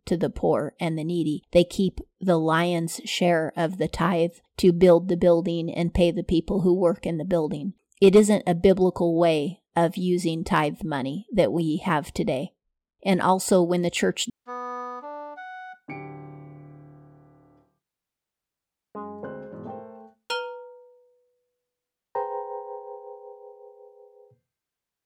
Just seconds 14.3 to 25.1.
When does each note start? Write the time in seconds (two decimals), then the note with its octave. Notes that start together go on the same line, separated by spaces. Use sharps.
14.47 B3
15.02 D4
15.37 F#5
15.88 D1 D3 G4 C#7 D7
18.95 F#2 G#3
19.23 D2 C4 C5 F#6
19.51 E2 G#2 B2
19.65 A3 A4 A#4 C5 G5
20.30 B4 A#5 F6 D#7 G7
22.15 G#4 B4 C5 G5 A#5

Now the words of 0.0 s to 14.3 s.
to the poor and the needy. They keep the lion's share of the tithe to build the building and pay the people who work in the building. It isn't a biblical way of using tithe money that we have today. And also, when the church